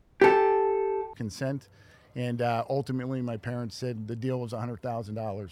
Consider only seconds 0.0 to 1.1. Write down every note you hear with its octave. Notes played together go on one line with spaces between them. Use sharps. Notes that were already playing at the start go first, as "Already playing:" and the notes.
G4 A4